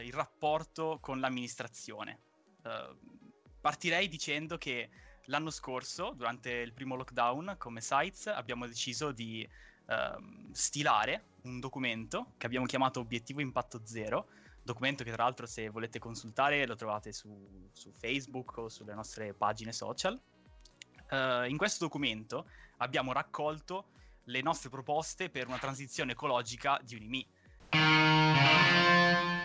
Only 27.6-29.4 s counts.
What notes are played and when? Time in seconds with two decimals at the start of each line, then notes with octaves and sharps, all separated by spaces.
27.74 D#3
28.35 C#3
28.45 D#3
28.54 F3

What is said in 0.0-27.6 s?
il rapporto con l'amministrazione, partirei dicendo che l'anno scorso, durante il primo lockdown, come Sites, abbiamo deciso di ehm, stilare un documento che abbiamo chiamato Obiettivo Impatto Zero, documento che tra l'altro se volete consultare lo trovate su, su Facebook o sulle nostre pagine social. Uh, in questo documento abbiamo raccolto le nostre proposte per una transizione ecologica di Unimi.